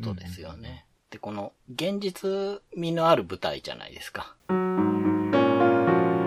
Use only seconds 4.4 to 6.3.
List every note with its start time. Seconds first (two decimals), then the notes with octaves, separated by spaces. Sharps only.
4.49 F#3
4.77 G#2
5.04 G#2
5.32 A#2 C#4
5.59 A#2 F4
5.87 F3 F#4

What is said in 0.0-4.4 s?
ことですよね。で、この現実味のある舞台じゃないですか。